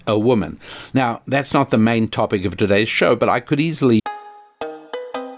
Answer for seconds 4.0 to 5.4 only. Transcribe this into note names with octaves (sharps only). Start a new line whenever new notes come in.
G#4
D#3
B4
C4 B4 D#5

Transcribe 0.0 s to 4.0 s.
a woman. Now, that's not the main topic of today's show, but I could easily